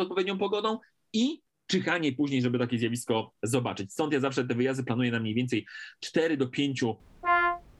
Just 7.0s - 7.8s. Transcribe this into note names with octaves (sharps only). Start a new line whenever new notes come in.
F4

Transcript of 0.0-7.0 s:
odpowiednią pogodą i czyhanie później, żeby takie zjawisko zobaczyć. Stąd ja zawsze te wyjazdy planuję na mniej więcej 4 do 5